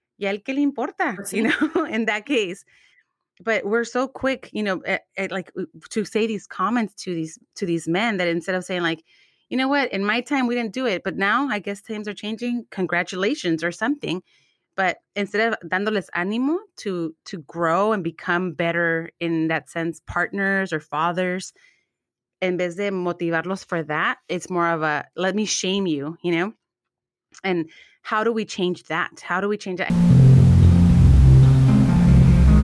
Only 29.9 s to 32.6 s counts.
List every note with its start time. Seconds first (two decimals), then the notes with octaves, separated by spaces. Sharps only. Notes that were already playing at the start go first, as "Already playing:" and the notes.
Already playing: F3 A#3
30.10 C3
30.36 F2
30.62 F2
30.89 C2
31.15 C3
31.42 C3
31.68 C3 G#3 C4
31.88 F3 A#3
31.95 C2
32.08 F3
32.22 C2
32.28 F3
32.47 D#3 G#3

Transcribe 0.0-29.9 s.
y el que le importa, you know, in that case. But we're so quick, you know, at, at like to say these comments to these to these men that instead of saying like, you know what, in my time we didn't do it, but now I guess times are changing. Congratulations or something. But instead of dándoles ánimo to to grow and become better in that sense, partners or fathers, en vez de motivarlos for that, it's more of a let me shame you, you know? And how do we change that? How do we change it?